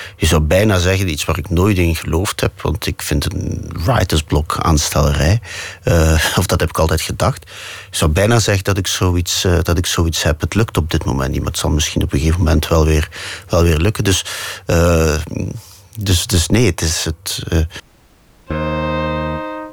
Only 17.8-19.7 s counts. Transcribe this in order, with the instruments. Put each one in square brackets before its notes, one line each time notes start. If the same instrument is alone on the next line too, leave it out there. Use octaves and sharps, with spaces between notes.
[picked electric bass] D#2 [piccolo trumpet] D#4 [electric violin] C5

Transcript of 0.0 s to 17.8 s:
je zou bijna zeggen iets waar ik nooit in geloofd heb, want ik vind een writersblok aanstellerij. Of dat heb ik altijd gedacht. Ik zou bijna zeggen dat ik zoiets, dat ik zoiets heb. Het lukt op dit moment niet, maar het zal misschien op een gegeven moment wel weer, wel weer lukken. Dus, dus, dus nee, het, is het,